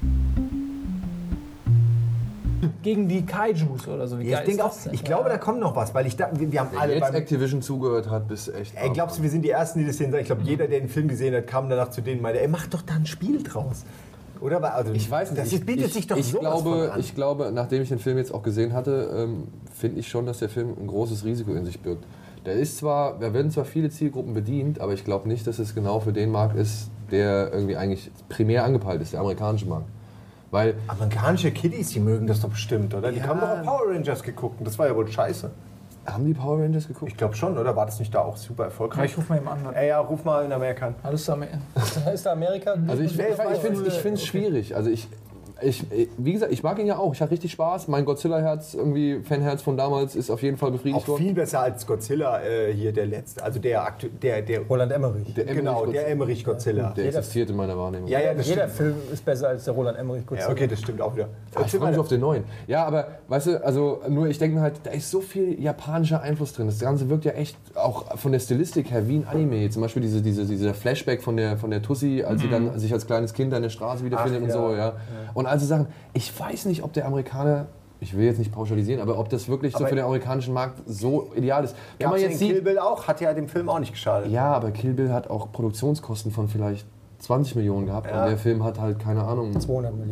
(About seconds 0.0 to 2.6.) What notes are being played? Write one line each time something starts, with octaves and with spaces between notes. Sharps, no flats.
C2
C4
C#4
F#3
F3
D4
A#2
G#3
A#1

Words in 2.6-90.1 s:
gegen die Kaijus oder so. Wie Ich, geil denke ist auch, ich glaube, da kommt noch was, weil ich da, wir, wir haben alle Jetzt beim, Activision zugehört hat, bist du echt. Ey, glaubst du, wir sind die Ersten, die das sehen? Ich glaube, jeder, der den Film gesehen hat, kam danach zu denen und meinte, ey, mach doch da ein Spiel draus. Oder? Also, Ich weiß nicht. Das ich, bietet ich, sich doch ich glaube, von an. Ich glaube, nachdem ich den Film jetzt auch gesehen hatte, ähm, finde ich schon, dass der Film ein großes Risiko in sich birgt. Der ist zwar, da werden zwar viele Zielgruppen bedient, aber ich glaube nicht, dass es genau für den Markt ist, der irgendwie eigentlich primär angepeilt ist, der amerikanische Markt. Weil Amerikanische Kiddies, die mögen das doch bestimmt, oder? Die Ja. haben doch auf Power Rangers geguckt und das war ja wohl scheiße. haben die Power Rangers geguckt? Ich glaube schon, oder? War das nicht da auch super erfolgreich? ich rufe mal jemanden an. Ey, ja, ruf mal in Amerika an. Alles da ist da Amerika. Also ich, ich, ich finde es ich find's schwierig. Also ich, ich, wie gesagt, ich mag ihn ja auch. Ich hatte richtig Spaß. Mein Godzilla-Herz, irgendwie Fanherz von damals, ist auf jeden Fall befriedigt Auch worden. viel besser als Godzilla äh, hier, der letzte. Also der, aktu der, der Roland Emmerich. Der genau, Emmerich der Emmerich Godzilla. Der existiert in meiner Wahrnehmung. Ja, ja, das Jeder stimmt. Film ist besser als der Roland Emmerich. Ja, okay, das stimmt auch wieder. Ah, ich freue mich auf den neuen. Ja, aber weißt du, also nur ich denke mir halt, da ist so viel japanischer Einfluss drin. Das Ganze wirkt ja echt auch von der Stilistik her wie ein Anime. Zum Beispiel diese, diese, dieser Flashback von der, von der Tussi, als sie dann sich als kleines Kind an der Straße wiederfindet Ach, und ja. so, ja. Und also Sachen, ich weiß nicht, ob der Amerikaner, ich will jetzt nicht pauschalisieren, aber ob das wirklich so für den amerikanischen Markt so ideal ist. Wenn Gab's man jetzt Kill Bill auch, hat ja dem Film auch nicht geschadet. ja, aber Kill Bill hat auch Produktionskosten von vielleicht 20 Millionen gehabt Ja. und der Film hat halt, keine Ahnung, 200 Millionen.